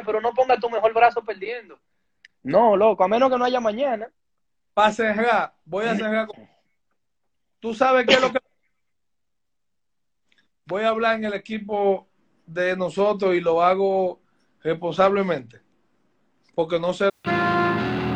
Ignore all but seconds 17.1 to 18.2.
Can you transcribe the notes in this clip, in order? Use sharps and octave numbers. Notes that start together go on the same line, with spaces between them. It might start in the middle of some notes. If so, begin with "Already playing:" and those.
A2 E3 G3 F4
E2 B2 G#3 C#4 F#4